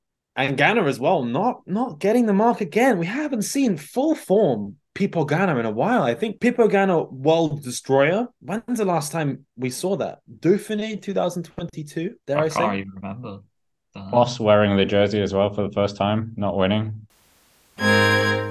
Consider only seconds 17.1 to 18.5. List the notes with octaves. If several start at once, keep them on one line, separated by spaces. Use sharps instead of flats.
G#2 G#3 C4 A#4 G#6